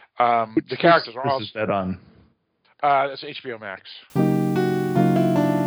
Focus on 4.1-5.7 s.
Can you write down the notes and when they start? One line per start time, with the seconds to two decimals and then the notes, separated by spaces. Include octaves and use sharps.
4.15 C#3 F#3 A#3 D#4 G4
4.56 F#4
4.95 C#3 F#3 A#3 D#4 F4
5.16 E4
5.36 D4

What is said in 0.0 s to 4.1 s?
Um, the characters are all is that on uh, that's HBO Max.